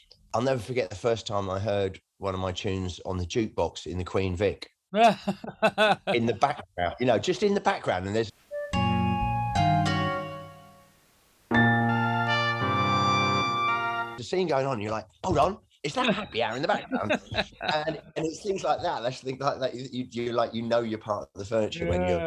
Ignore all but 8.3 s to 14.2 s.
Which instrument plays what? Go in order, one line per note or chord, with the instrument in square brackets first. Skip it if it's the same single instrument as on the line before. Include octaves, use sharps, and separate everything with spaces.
[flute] D5
[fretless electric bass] F#2 A#2 [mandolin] C#5 [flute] G#5
[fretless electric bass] A#1
[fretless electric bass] G2 D#3 [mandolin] F4 G5
[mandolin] C#4 F#4 C#5
[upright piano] A#2 A6
[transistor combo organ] F5 A5
[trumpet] D5
[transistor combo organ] G2 C3 [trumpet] D6
[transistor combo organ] F5 A#5